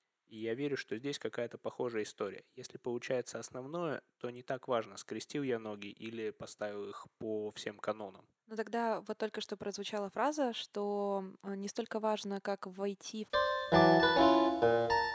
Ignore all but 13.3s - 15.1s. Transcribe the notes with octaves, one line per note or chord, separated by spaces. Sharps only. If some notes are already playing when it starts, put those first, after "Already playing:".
C5 D5
E3 F#3 A5 D6
B4 A5
C#4 E4 F4
A#2
A5 A#5